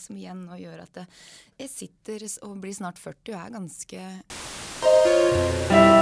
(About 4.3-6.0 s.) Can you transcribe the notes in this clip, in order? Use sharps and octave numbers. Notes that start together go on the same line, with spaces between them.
C5 D#5 A#5 C6
F4 C#5
F2 B2
G3 E4 E5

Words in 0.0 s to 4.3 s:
som igjen nå gjør at det, jeg sitter og blir snart 40 og er ganske